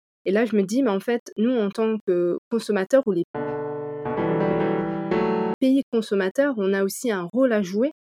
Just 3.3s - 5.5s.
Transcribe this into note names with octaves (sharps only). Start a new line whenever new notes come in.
B2 D3
B2 D3
E3 G3
D3 F#3
G3
F#3
E3 G3
F#3 A3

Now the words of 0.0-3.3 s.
Et là, je me dis, mais en fait, nous, en tant que consommateurs ou les